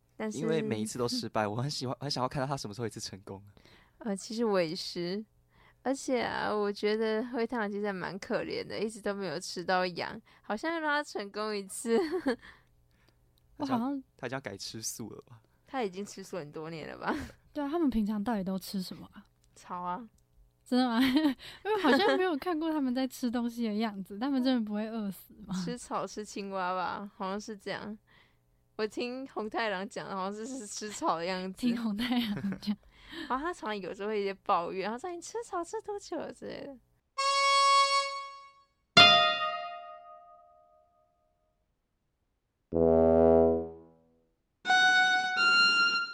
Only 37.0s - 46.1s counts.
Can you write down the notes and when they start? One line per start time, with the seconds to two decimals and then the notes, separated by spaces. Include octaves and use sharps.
37.19 C#5 C#6
38.97 D#5 F5
42.74 E2
44.66 F#5
45.38 F6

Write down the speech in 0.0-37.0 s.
但是因为每一次都失败，我很喜欢很想要看到他什么时候一次成功。呃，其实我也是，而且啊，我觉得灰太狼其实还蛮可怜的，一直都没有吃到羊，好像要让他成功一次。我好像它已经要改吃素了吧？他已经吃素很多年了吧？对啊，他们平常到底都吃什么啊？草啊，真的吗？因为好像没有看过他们在吃东西的样子，他们真的不会饿死吗？吃草吃青蛙吧，好像是这样。我听红太狼讲，好像是是吃草的样子。听红太狼讲，然后他常常有时候会一些抱怨，然后说你吃草吃多久了之类的。